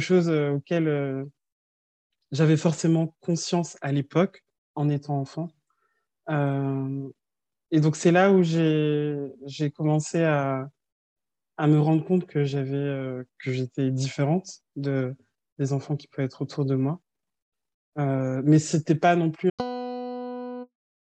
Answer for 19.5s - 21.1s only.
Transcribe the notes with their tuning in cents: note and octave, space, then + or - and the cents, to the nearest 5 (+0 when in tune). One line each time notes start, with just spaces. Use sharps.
B3 +5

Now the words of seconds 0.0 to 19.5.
chose auquel j'avais forcément conscience à l'époque en étant enfant. Et donc, c'est là où j'ai, commencé à, me rendre compte que j'avais, euh, que j'étais différente de, des enfants qui pouvaient être autour de moi. Euh, mais c'était pas non plus